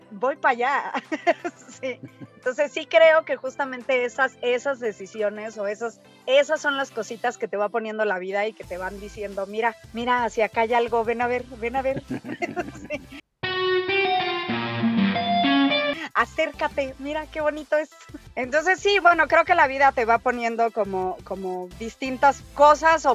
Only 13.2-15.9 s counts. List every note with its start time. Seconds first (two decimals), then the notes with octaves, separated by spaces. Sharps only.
13.44 F#4
13.89 G4
14.05 F#5
14.20 F4
14.49 A#2
14.98 G2
15.16 F5
15.44 C#4
15.71 D5